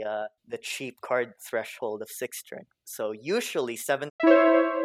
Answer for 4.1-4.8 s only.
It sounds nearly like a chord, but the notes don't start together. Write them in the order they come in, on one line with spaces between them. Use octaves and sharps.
E5 E4 C#5 C5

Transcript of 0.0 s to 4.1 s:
uh the cheap card threshold of six strength so usually seven